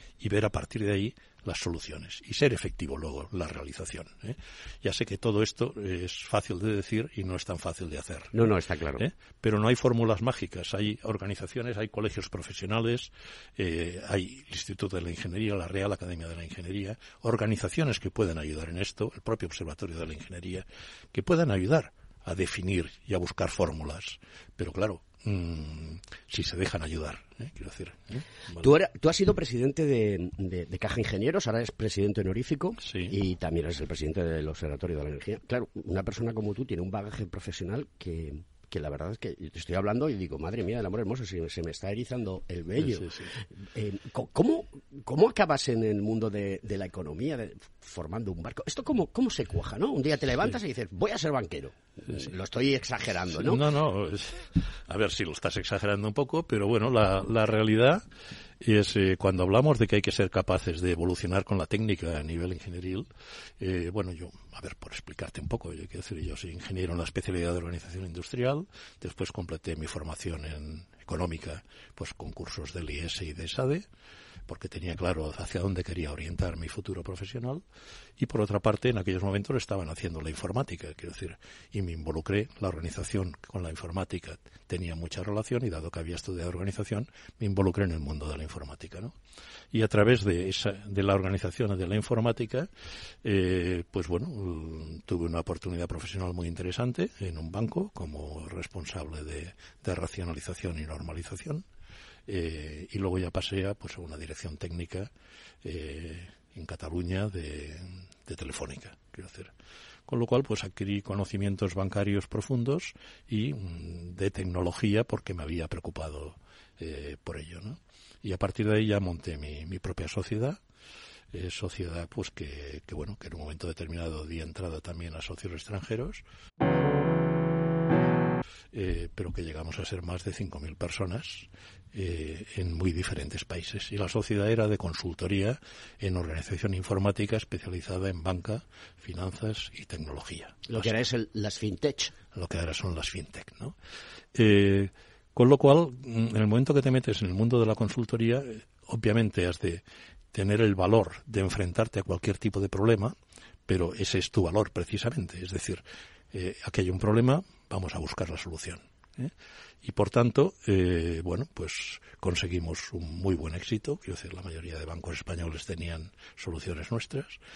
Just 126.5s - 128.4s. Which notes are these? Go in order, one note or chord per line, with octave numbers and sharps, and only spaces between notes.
C#2 C#3 E3 F#3 B3
D3
E3
C#2 B2 F#3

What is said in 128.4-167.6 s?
pero que llegamos a ser más de 5.000 personas eh, en muy diferentes países y la sociedad era de consultoría en organización informática especializada en banca finanzas y tecnología lo que ahora es el, las fintech lo que ahora son las fintech no eh, con lo cual en el momento que te metes en el mundo de la consultoría obviamente has de tener el valor de enfrentarte a cualquier tipo de problema, pero ese es tu valor precisamente. Es decir, eh, aquí hay un problema, vamos a buscar la solución. ¿Eh? Y por tanto, eh, bueno, pues conseguimos un muy buen éxito. Quiero decir, la mayoría de bancos españoles tenían soluciones nuestras